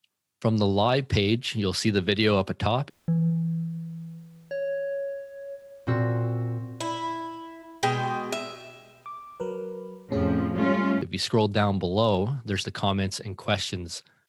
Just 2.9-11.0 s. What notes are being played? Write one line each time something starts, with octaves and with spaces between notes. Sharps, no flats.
E3
C#5
A#2 C4 F#4 E6
E4
B2 G#3 G5
E5
D6
F#3 A#4 B4
F2 A2 C3 F3 C#4 G#4
G#2 G3 A3 C#4 F4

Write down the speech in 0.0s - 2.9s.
From the live page, you'll see the video up at top.